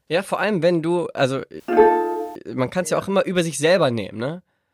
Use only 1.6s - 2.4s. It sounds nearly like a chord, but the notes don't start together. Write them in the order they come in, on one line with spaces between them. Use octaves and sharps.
F4 D#4 A4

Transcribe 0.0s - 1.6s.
Ja, vor allem, wenn du, also